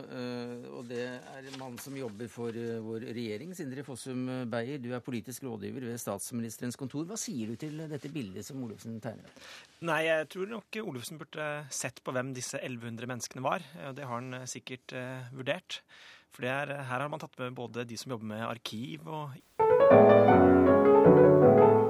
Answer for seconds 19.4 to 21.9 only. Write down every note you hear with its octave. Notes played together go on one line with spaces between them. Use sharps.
A4
B4
C#5
A2 G#3 B3 D5
D5
F#2 C#3 F#3 B3 F#5
C#3 G#3 C#4 C#5
G#4
A4
F#2 D3 F#3 B4
B4
C#5
A2 G#3 B3 B4
G#4
A4